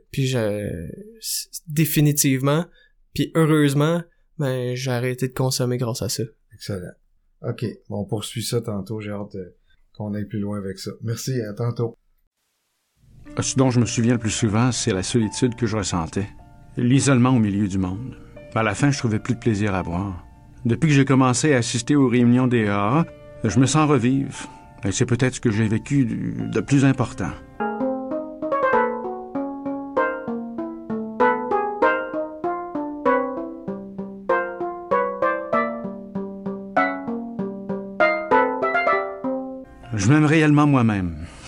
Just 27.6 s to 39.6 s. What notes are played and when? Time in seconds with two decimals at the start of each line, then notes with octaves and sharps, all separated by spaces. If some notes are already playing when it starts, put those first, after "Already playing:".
Already playing: A3 G#4 A#4
27.80 C4
28.11 D#4
28.42 D#4
28.52 C#5
28.63 C5
28.73 A#3 A4 B4
29.04 F#4
29.35 C#4
29.66 C#4
29.97 D#4 A#4 C5
30.28 A#3
30.58 E4
30.90 A3
31.20 B3 A4 B4
31.51 G4 G#4
31.82 D#4 A#4 C5
32.13 D#4
32.44 F4
32.75 D4
33.06 C4 B4 C#5
33.37 E4
33.68 G3
33.98 G3
34.29 F4 A#4 C5
34.60 F4
34.91 G3 B4 C#5
35.22 E4 C5 D5
35.53 A#3 D5 E5
35.84 G3
36.15 G3
36.46 G3
36.77 C#4 E5 F#5
37.08 A#3
37.39 G3
37.69 G3
38.00 E4 D#5 F5
38.31 C4 A4 B4
38.62 G4 E5
38.74 F5
38.87 D5 E5
38.93 G4
39.24 C4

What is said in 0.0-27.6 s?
Puis je définitivement, puis heureusement, ben j'ai arrêté de consommer grâce à ça. Excellent. OK. Bon, on poursuit ça tantôt. J'ai hâte euh, qu'on aille plus loin avec ça. Merci. À tantôt. Ce dont je me souviens le plus souvent, c'est la solitude que je ressentais. l'isolement au milieu du monde. À la fin, je trouvais plus de plaisir à boire. Depuis que j'ai commencé à assister aux réunions des AA, je me sens revivre. Et c'est peut-être ce que j'ai vécu de plus important.